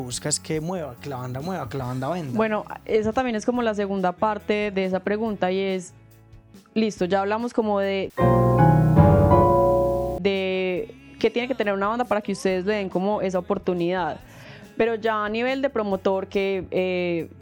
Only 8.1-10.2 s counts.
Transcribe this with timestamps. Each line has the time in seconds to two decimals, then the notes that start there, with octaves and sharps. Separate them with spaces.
8.17 B1 A#3 F4 G4 C5 A#6
8.57 D#3 E4 G#5 F#6 C#7 D#7
8.96 G1 E2 G#3 G#5 F6
9.31 F4 C#5 F#5 B5